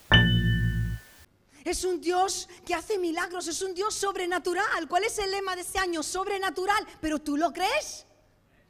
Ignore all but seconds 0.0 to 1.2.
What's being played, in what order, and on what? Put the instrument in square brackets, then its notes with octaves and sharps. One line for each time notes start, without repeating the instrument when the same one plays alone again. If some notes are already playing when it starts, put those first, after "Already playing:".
[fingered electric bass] A1 A#2 F3 [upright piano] A6 F#7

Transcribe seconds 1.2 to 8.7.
Es un Dios que hace milagros, es un Dios sobrenatural. ¿Cuál es el lema de este año? Sobrenatural. ¿Pero tú lo crees?